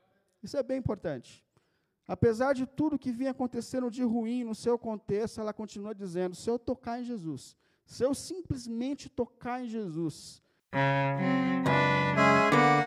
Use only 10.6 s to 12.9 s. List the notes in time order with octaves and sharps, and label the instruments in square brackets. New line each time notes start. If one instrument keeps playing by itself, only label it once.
[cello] C#3
F#3 C4
[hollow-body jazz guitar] C#2 F#2 [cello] D4 B4
[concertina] G#3 C#4 E5 [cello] G#4
[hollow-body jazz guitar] D3 B3 [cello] A#3 F#5 [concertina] D6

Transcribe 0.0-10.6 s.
Isso é bem importante. Apesar de tudo que vinha acontecendo de ruim no seu contexto, ela continua dizendo: se eu tocar em Jesus, se eu simplesmente tocar em Jesus,